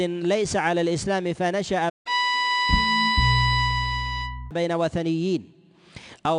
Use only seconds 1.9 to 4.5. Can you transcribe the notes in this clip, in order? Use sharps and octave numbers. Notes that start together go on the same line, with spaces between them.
B5
E3 A3
B1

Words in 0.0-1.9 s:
ليس على الإسلام فنشأ